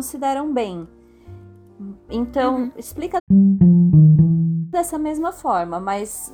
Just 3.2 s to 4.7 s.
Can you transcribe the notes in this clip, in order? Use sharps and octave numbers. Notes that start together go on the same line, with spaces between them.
G3
F3
D#3
E3